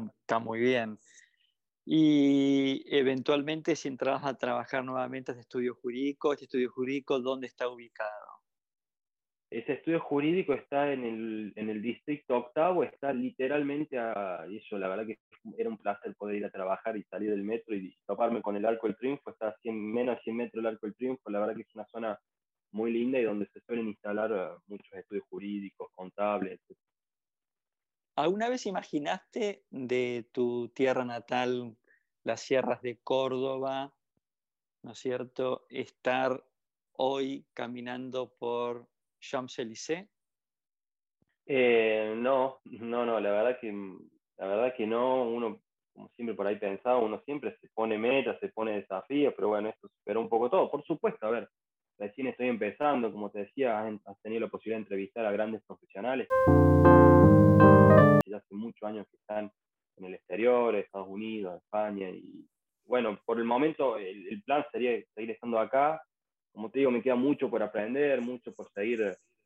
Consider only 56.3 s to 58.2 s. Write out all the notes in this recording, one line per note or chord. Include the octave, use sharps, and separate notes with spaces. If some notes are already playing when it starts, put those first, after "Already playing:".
Already playing: C5
F2 D3 F3
F2 D3 F3 C5
G#2 D#3 G3
G#2 D#3 G3 C5
D#5
D3 G#3 D5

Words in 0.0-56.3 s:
Está, muy bien. Y eventualmente, si entras a trabajar nuevamente en estudio jurídico, este estudio jurídico, ¿dónde está ubicado? Ese estudio jurídico está en el, en el distrito octavo, está literalmente a eso, la verdad que era un placer poder ir a trabajar y salir del metro y toparme con el Arco del Triunfo, está a 100, menos de 100 metros el Arco del Triunfo, la verdad que es una zona muy linda y donde se suelen instalar eh, muchos estudios jurídicos, contables. ¿Alguna vez imaginaste de tu tierra natal, las sierras de Córdoba, ¿no es cierto?, estar hoy caminando por Champs-Élysées? Eh, no, no, no, la verdad que la verdad que no, uno como siempre por ahí pensaba, uno siempre se pone metas, se pone desafíos, pero bueno, esto supera un poco todo. Por supuesto, a ver, recién estoy empezando, como te decía, has, tenido la posibilidad de entrevistar a grandes profesionales